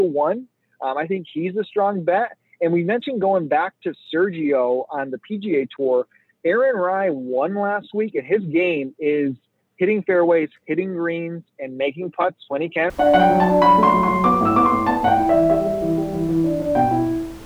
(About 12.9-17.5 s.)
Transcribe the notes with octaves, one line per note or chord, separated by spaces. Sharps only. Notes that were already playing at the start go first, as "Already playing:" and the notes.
D4 F#5
F#3 F#5
G5
F#3
A5
D4
F#3 B5
A3
C6
F#3
F#3 C6
B3 D6
A2 E6
B3 D6
C6
A2
B3 A5
A2 F#5
G5
E4
E3 E5
G3 E5
G3
E3
G3
E3
E3
D4
D4
B2 G5
E4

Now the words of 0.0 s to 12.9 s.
one. Um, I think he's a strong bet. And we mentioned going back to Sergio on the PGA Tour. Aaron Rai won last week, and his game is hitting fairways, hitting greens, and making putts when he can.